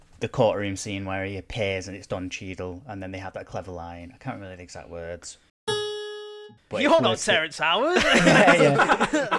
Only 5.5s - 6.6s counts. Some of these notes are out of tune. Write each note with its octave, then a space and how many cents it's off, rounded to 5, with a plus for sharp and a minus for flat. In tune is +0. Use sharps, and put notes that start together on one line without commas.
G#4 +15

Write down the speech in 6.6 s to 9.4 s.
But You're it's not literally- Terrence Howard. yeah, yeah.